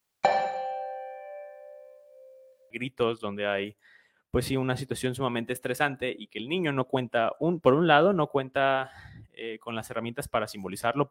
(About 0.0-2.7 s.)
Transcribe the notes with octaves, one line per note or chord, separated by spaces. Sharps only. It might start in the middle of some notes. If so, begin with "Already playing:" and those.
C5 D5 G5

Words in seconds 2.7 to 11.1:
gritos, donde hay, pues sí, una situación sumamente estresante y que el niño no cuenta, un, por un lado, no cuenta eh, con las herramientas para simbolizarlo,